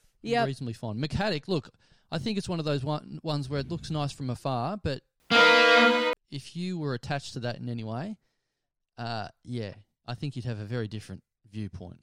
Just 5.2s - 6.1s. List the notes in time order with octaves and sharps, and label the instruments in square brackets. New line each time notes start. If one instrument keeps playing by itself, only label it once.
[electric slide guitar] A#3 [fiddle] D#4 B4 [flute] F6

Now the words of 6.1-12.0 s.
if you were attached to that in any way, uh, yeah, I think you'd have a very different viewpoint.